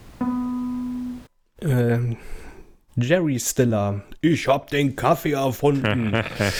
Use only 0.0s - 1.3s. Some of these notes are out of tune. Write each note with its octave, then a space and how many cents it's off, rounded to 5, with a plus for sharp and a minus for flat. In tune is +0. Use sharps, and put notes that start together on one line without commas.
B3 +10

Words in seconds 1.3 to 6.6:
Ähm, Jerry Stiller. Ich hab den Kaffee erfunden.